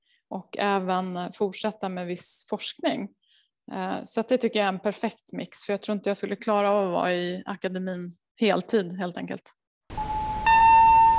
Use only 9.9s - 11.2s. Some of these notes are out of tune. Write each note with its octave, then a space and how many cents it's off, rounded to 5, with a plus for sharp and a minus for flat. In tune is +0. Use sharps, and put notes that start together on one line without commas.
A5 -35
A5 +45